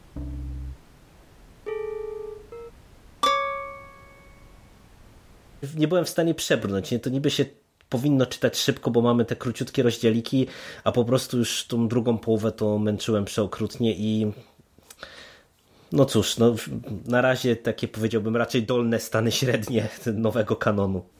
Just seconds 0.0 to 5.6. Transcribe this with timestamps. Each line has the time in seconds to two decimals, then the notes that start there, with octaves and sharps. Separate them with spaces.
0.16 C2 C#4 D4
1.66 G#4 A4
2.52 A#4
3.23 C#5 D6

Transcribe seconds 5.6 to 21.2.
nie byłem w stanie przebrnąć, nie? to niby się powinno czytać szybko, bo mamy te króciutkie rozdzieliki, a po prostu już tą drugą połowę to męczyłem przeokrutnie i no cóż, no, na razie takie powiedziałbym raczej dolne stany średnie nowego kanonu.